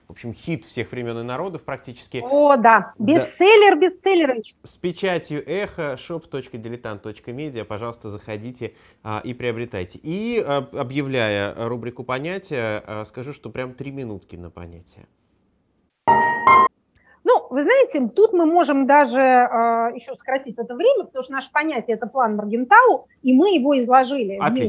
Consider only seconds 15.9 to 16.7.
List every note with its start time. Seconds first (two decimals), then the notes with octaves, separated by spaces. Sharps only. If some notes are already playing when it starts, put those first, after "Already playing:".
16.08 A#5
16.47 C6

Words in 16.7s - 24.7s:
Ну, вы знаете, тут мы можем даже э, еще сократить это время, потому что наше понятие– это план Маргентау, и мы его изложили Отлично.